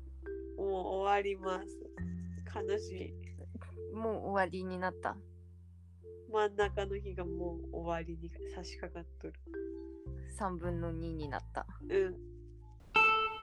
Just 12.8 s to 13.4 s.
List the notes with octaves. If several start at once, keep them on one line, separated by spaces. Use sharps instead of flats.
A4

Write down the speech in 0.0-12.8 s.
う終わります。悲しい。もう終わりになった。真ん中の日がもう終わりに差し掛かっとる。3分の2になった。うん。